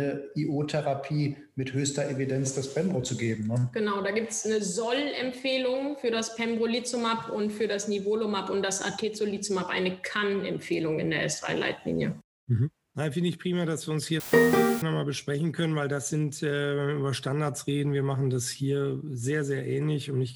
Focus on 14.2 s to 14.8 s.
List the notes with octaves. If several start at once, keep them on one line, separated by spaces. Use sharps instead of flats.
E2 A#4
A#3 G4